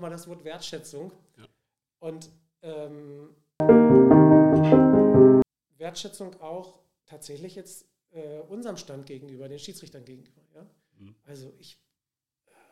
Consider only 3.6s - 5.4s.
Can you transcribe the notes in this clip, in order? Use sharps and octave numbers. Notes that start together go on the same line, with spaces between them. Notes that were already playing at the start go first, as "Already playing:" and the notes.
Already playing: D#3 D#4
A#3
C3
D#3
D#4
D#3
C4
G#3
C3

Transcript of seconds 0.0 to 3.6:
mal das Wort Wertschätzung. Ja. Und ähm,